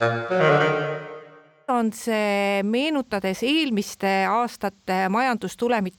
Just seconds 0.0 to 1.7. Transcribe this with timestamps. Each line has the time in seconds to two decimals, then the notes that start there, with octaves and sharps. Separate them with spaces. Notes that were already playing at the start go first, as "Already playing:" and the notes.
0.01 A#2
0.30 F#3
0.40 D#3
0.50 D3
0.60 D#3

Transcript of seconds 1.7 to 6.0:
on see, meenutades eelmiste aastate majandustulemit